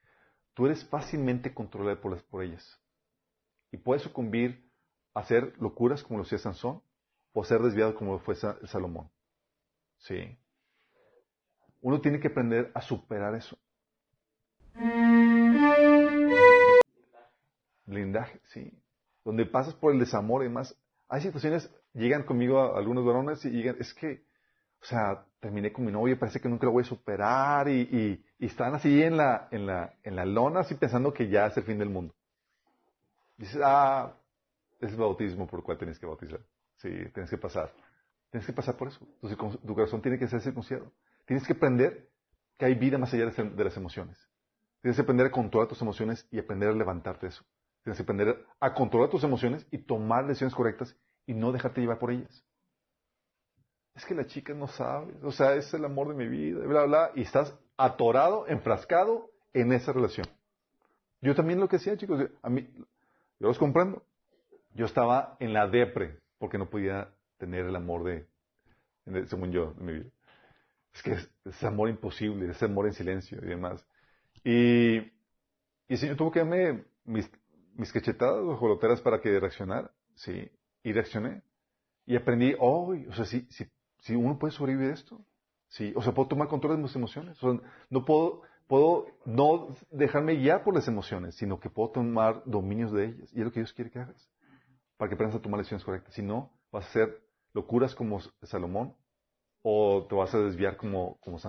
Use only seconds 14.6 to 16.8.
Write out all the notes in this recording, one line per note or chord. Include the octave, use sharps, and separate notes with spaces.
A#3
D4
B4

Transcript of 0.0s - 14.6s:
tú eres fácilmente controlado por, por ellas. Y puedes sucumbir a hacer locuras como lo hacía Sansón o ser desviado como fue Sa- Salomón. Sí. Uno tiene que aprender a superar eso.